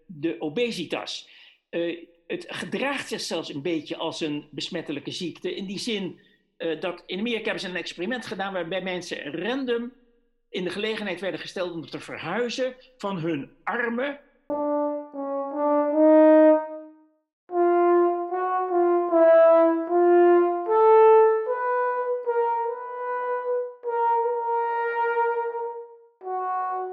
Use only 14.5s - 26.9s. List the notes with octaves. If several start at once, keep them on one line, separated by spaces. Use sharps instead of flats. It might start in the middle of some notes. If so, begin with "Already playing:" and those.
Already playing: D4
C#4
D4
D#4
F4
F#4
F4
E4
F4
A4
B4
A#4
B4
A#4
A#4
F#4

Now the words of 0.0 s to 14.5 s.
de obesitas. Uh, het gedraagt zich zelfs een beetje als een besmettelijke ziekte. In die zin uh, dat in Amerika hebben ze een experiment gedaan waarbij mensen random in de gelegenheid werden gesteld om te verhuizen van hun arme,